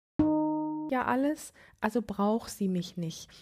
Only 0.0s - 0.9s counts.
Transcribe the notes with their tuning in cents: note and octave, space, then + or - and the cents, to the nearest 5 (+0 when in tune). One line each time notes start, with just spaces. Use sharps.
D#4 -20